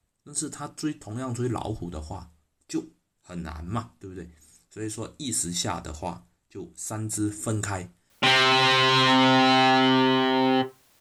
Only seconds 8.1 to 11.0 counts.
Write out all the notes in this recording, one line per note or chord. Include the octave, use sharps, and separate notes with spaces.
C3 C4